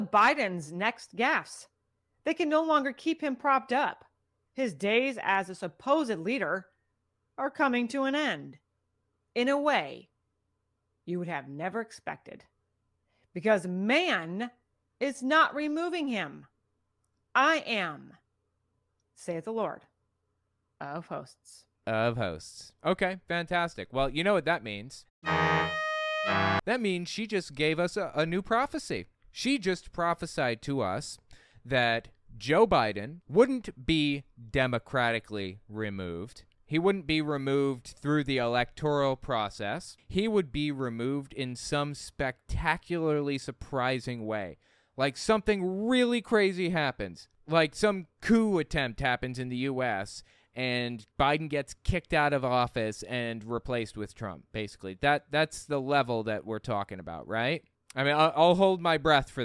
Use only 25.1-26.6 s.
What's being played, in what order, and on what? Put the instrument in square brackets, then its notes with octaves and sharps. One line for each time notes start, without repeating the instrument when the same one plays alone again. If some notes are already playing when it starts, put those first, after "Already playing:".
[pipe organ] E2 D#3 D#5
G2 E3 E5